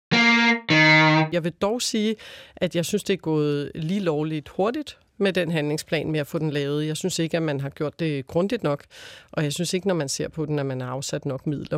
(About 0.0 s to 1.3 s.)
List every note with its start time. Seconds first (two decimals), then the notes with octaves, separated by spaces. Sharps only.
0.13 A#3
0.70 D#3